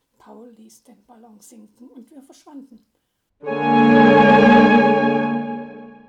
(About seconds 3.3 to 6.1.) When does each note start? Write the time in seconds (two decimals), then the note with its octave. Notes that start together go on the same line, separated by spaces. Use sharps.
3.47 D3 G#3 A#3 C#5 G#5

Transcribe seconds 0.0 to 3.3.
Paul ließ den Ballon sinken und wir verschwanden.